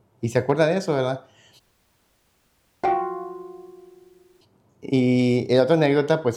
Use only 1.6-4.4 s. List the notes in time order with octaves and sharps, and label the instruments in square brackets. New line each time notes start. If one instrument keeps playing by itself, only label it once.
[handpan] F4 F#4 [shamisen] F5 G5